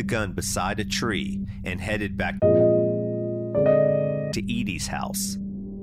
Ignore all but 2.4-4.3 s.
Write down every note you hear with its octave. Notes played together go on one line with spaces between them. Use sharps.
A#2 F3 G#3 C4 D#5
D#5
D3 G#3 C4 D5
D#5